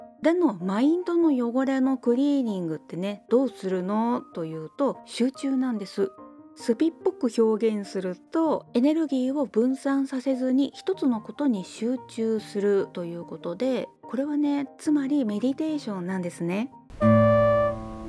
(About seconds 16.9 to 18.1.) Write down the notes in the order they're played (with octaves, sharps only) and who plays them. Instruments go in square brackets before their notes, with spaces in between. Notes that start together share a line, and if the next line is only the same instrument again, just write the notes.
[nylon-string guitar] A2 [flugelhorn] D5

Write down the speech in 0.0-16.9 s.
でのマインドの汚れのクリーニングってねどうするの？というと集中なんですスピっぽく表現するとエネルギーを分散させずに一つのことに集中するということでこれはねつまりメディテーションなんですね。